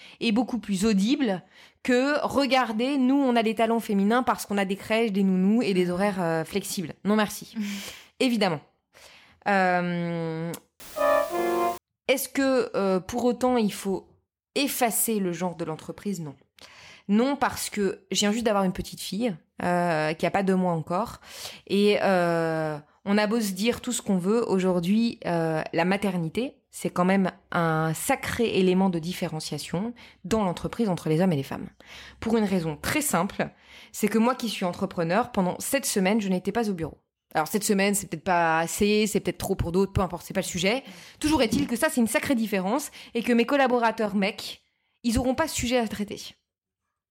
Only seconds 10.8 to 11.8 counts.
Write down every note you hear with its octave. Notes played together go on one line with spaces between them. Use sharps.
C#4 E4 D5 D#5
F3 F#3 A#3 F4